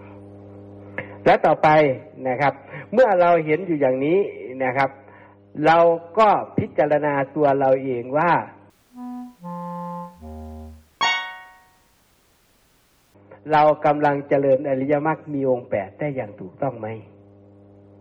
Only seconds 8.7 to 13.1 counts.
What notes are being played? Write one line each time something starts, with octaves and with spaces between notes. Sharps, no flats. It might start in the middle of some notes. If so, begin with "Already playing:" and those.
B3
F3
D#2
F#5 A#5 C#6